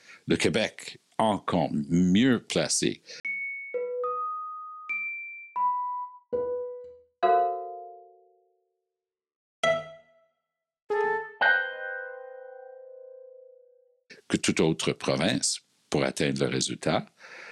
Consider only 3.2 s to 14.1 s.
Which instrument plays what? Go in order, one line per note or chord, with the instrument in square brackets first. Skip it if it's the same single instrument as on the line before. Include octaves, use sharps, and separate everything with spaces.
[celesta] C#7
B4
D#6
D7
B5
[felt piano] B4
[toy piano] F#4 A4 A#4 C5 F5
[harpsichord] E5
[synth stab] G#4 [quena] A4
[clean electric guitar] B4 C5 D#5 G5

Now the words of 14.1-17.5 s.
que toute autre province pour atteindre le résultat.